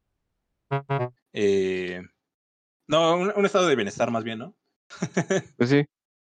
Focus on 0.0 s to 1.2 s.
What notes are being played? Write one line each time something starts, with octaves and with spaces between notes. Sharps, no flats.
C#3
C#3
B2